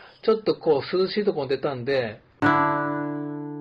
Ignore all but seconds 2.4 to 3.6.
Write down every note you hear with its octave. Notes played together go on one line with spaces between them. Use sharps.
D3 D4 E4